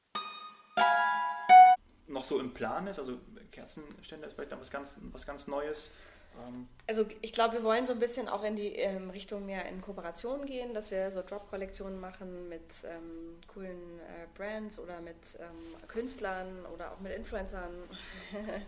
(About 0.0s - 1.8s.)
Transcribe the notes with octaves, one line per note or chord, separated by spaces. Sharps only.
D#6
F5 G#5 B5
F#5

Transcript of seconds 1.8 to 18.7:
noch so im Plan ist? Also Kerzenständer ist vielleicht dann was ganz, was ganz Neues. Ähm, also ich glaube, wir wollen so ein bisschen auch in die ähm, Richtung mehr in Kooperation gehen, dass wir so Drop-Kollektionen machen mit ähm, coolen äh, Brands oder mit ähm, Künstlern oder auch mit Influencern.